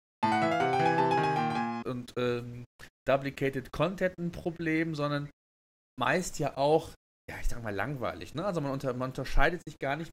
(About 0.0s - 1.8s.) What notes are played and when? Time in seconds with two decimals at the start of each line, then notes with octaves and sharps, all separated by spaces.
0.23 A2 A5
0.32 F#5
0.41 E3 E5
0.51 F5
0.60 C3 F#5
0.73 G5
0.79 E3
0.86 G#5
0.98 C3 A5
1.11 G#5
1.17 D#3
1.23 G#5
1.36 A#2 G5
1.50 G5
1.55 A#2 G#5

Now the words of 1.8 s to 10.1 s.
und ähm, Duplicated Content ein Problem, sondern meist ja auch, ja, ich sag mal, langweilig. Ne? Also man, unter, man unterscheidet sich gar nicht